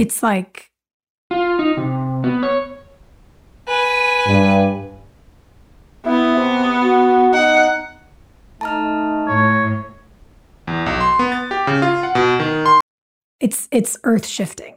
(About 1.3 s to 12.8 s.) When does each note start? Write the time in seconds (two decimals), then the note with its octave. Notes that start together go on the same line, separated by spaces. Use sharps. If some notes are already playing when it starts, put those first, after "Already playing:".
1.31 F4
1.59 D#4
1.77 C3
2.24 B3
2.43 C#5
3.68 B4 G#5
4.27 G2
6.06 B3 E4
6.36 C3
6.82 F#4
7.34 D#4 F#5
8.61 A3 D#4 A5 A#5 F6
9.28 A2 C#5
10.67 E2
10.86 B1
11.00 C6
11.19 B3
11.32 A6
11.51 G4
11.67 C#3
11.82 F4
12.03 F#5
12.15 B2
12.40 D#3
12.66 C6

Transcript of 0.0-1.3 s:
it's like